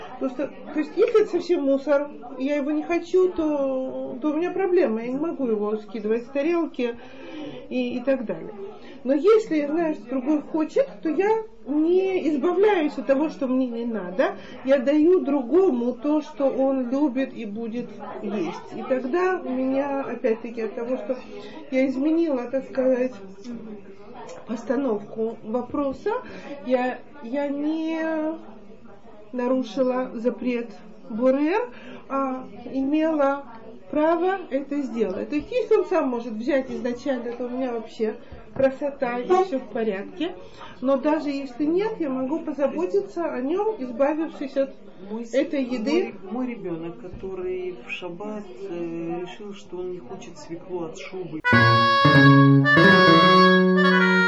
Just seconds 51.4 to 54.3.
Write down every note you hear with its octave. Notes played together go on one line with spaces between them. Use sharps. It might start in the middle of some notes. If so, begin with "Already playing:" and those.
B4
A#2 C#5
D3
C#3
D5
E3 C#5
G3
F#3
E3
F#3
D5
C#5
B4
A#4